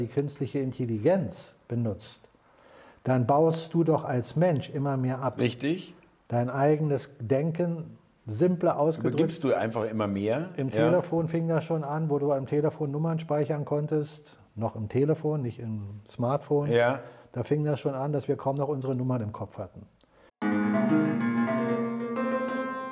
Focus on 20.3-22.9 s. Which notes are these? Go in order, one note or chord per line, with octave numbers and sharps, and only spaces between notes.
G#2
G#2
A#2
C3
D#3
A#2
A#2
A#2
C3
A#3
A#3
A#3
C4
C4
C4